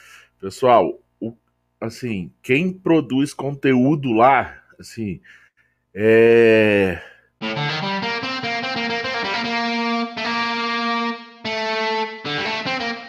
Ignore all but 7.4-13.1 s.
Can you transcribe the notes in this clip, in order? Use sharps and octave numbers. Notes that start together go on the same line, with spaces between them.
A2
D3
D#3
G3
A#3
C4
A#3
C4
A#3
A#3
C4
A#3
G3
A#3
A#3
A3
A#3
A3
D3
G3
A3
C4
A#3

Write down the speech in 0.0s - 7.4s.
Pessoal, o, assim, quem produz conteúdo lá, assim, é...